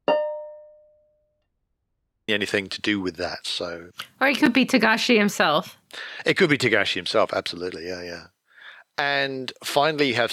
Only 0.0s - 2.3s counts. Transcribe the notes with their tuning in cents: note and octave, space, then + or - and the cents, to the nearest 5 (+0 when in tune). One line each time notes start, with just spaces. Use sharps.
D5 +45 A#5 +0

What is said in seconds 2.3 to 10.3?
anything to do with that. So, or it could be Togashi himself. It could be Togashi himself. Absolutely, yeah, yeah. And finally, you have